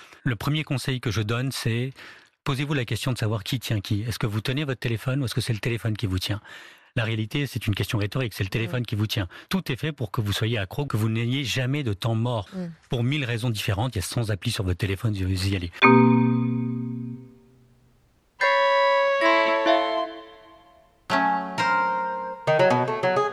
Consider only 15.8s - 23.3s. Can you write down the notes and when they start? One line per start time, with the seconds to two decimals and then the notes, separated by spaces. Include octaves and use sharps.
15.82 B2 A#3 C4 G4
18.41 C#5 B5 G6 A6 C7
19.21 E4 A4 C6 A#6
19.66 E4 E5 F5 C6
21.10 F#3 A3 C#4
21.58 A#4 C5
22.47 D#3
22.59 F#3
22.70 B2
22.88 A3
23.03 F#3
23.16 G#4